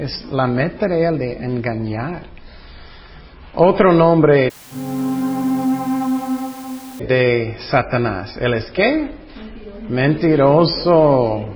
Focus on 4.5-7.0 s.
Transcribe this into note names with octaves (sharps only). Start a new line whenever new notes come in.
F#2 C#3 C4